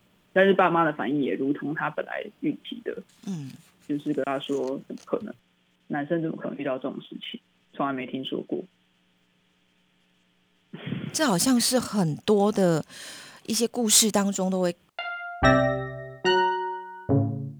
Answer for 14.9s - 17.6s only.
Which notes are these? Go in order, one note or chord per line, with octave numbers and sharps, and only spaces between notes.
F5
B1 C3 G4 D5 E5 A#6
F#3 A#5 F#6
A2 C#3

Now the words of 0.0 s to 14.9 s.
但是爸妈的反应也如同他本来预期的，嗯，就是跟他说怎么可能，男生怎么可能遇到这种事情，从来没听说过。这好像是很多的一些故事当中都会